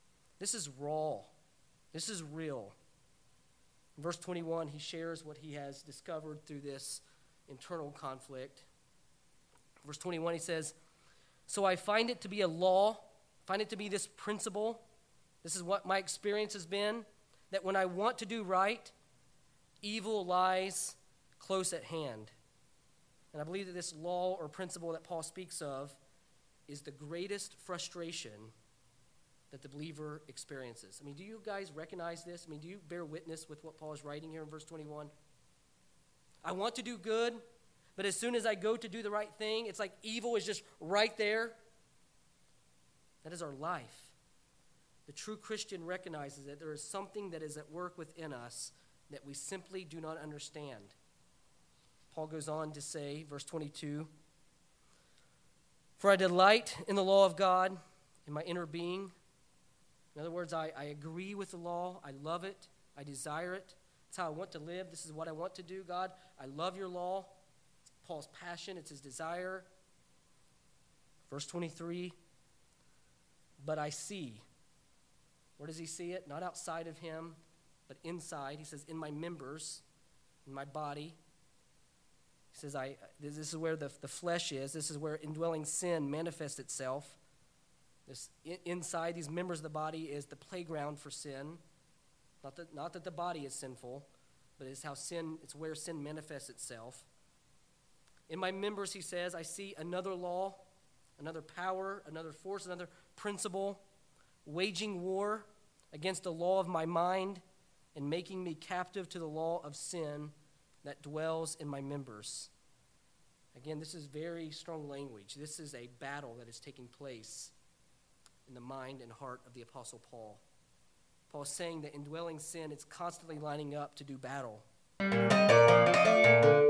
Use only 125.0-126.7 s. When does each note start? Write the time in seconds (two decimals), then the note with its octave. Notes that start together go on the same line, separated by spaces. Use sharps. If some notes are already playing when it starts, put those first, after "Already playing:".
Already playing: G3
125.12 A#2
125.30 G3 D#5
125.49 A#2 D5
125.68 F3
125.86 F3
125.94 D#5
126.05 A3 D5
126.24 A#2
126.43 D3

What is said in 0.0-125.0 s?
This is raw, this is real. In verse 21, he shares what he has discovered through this internal conflict. Verse 21, he says, So I find it to be a law, find it to be this principle. This is what my experience has been that when I want to do right, evil lies close at hand. And I believe that this law or principle that Paul speaks of is the greatest frustration that the believer experiences. I mean, do you guys recognize this? I mean, do you bear witness with what Paul is writing here in verse 21? I want to do good, but as soon as I go to do the right thing, it's like evil is just right there. That is our life. The true Christian recognizes that there is something that is at work within us that we simply do not understand. Paul goes on to say, verse 22 For I delight in the law of God in my inner being. In other words, I, I agree with the law. I love it. I desire it. It's how I want to live. This is what I want to do, God. I love your law. It's Paul's passion, it's his desire. Verse 23 But I see. Where does he see it? Not outside of him, but inside. He says, In my members, in my body. He says, I, This is where the, the flesh is. This is where indwelling sin manifests itself. This, inside these members of the body is the playground for sin. Not that, not that the body is sinful, but it's how sin, it's where sin manifests itself. In my members, he says, I see another law, another power, another force, another principle, waging war against the law of my mind and making me captive to the law of sin that dwells in my members. Again, this is very strong language. This is a battle that is taking place in the mind and heart of the Apostle Paul. Paul is saying that indwelling sin is constantly lining up to do battle,